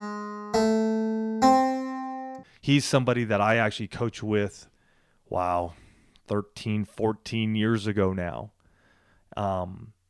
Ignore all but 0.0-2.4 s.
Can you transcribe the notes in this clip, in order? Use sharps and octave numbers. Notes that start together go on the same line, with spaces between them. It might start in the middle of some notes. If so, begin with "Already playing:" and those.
Already playing: G#3
A3
C4